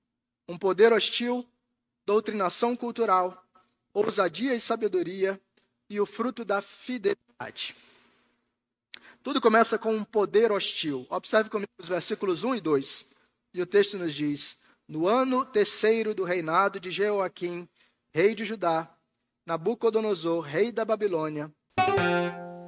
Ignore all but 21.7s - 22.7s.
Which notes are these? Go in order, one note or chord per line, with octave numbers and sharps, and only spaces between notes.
F#4
G4
F3